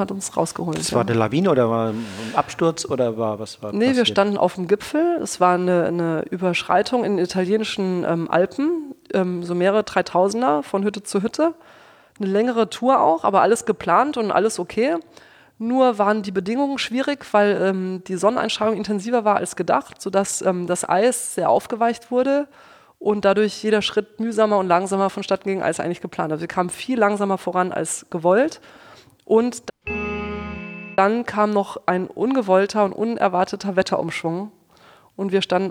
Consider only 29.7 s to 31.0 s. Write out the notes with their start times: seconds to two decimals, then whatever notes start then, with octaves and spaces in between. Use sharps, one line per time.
29.87 D#2 F3 G#3 A#3 G#4 E7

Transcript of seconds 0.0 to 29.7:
hat uns rausgeholt. Das ja. war eine Lawine oder war ein Absturz oder war was war Nee, passiert? wir standen auf dem Gipfel. Es war eine, eine Überschreitung in den italienischen ähm, Alpen, ähm, so mehrere Dreitausender von Hütte zu Hütte. Eine längere Tour auch, aber alles geplant und alles okay Nur waren die Bedingungen schwierig, weil ähm, die Sonneneinstrahlung intensiver war als gedacht, sodass ähm, das Eis sehr aufgeweicht wurde und dadurch jeder Schritt mühsamer und langsamer vonstatten ging als eigentlich geplant. Also wir kamen viel langsamer voran als gewollt. Und